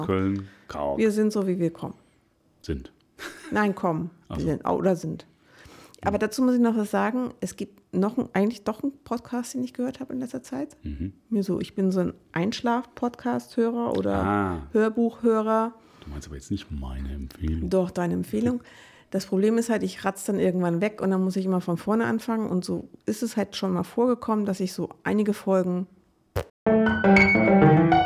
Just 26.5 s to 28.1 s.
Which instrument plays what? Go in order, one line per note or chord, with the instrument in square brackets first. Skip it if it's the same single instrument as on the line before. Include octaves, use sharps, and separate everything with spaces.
[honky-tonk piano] A3
F#6
G3
C#7
A2
G3
D#3
E3
F#5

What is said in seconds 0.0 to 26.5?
aus Köln. Grau Wir sind so, wie wir kommen. sind. Nein, kommen. Ach Wir so. sind, oder sind. Aber dazu muss ich noch was sagen. Es gibt noch ein, eigentlich doch einen Podcast, den ich gehört habe in letzter Zeit. Mhm. Mir so, ich bin so ein Einschlaf-Podcast-Hörer oder Ah. Hörbuchhörer. Du meinst aber jetzt nicht meine Empfehlung. Doch, deine Empfehlung. Das Problem ist halt, ich ratze dann irgendwann weg und dann muss ich immer von vorne anfangen. Und so ist es halt schon mal vorgekommen, dass ich so einige Folgen